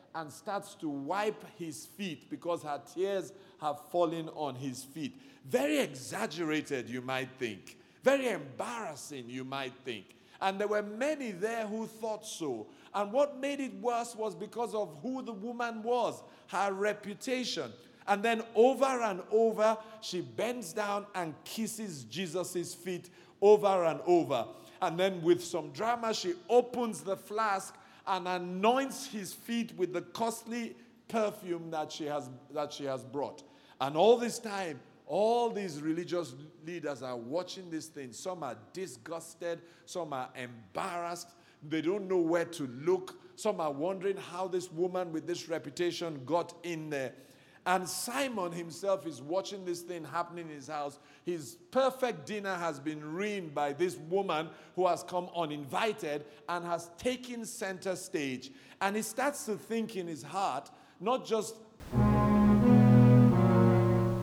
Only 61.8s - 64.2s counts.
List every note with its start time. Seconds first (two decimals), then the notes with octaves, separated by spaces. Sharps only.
61.94 C#2 B2 G#3
62.63 B2 G#3 B3
63.31 A#2 F#3 A#3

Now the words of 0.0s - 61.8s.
and starts to wipe his feet because her tears have fallen on his feet. Very exaggerated, you might think. Very embarrassing, you might think. And there were many there who thought so. And what made it worse was because of who the woman was, her reputation. And then over and over, she bends down and kisses Jesus' feet over and over. And then, with some drama, she opens the flask and anoints his feet with the costly perfume that she has, that she has brought. And all this time, all these religious leaders are watching this thing. Some are disgusted, some are embarrassed, they don't know where to look. Some are wondering how this woman with this reputation got in there. And Simon himself is watching this thing happening in his house. His perfect dinner has been ruined by this woman who has come uninvited and has taken center stage. And he starts to think in his heart, not just